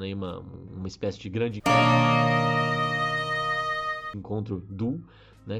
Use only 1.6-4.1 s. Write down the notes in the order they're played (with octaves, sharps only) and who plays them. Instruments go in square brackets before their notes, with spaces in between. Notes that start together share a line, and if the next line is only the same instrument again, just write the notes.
[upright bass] B2 D#3 [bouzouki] A#3 [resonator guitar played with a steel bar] D4 C#5 [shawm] D#5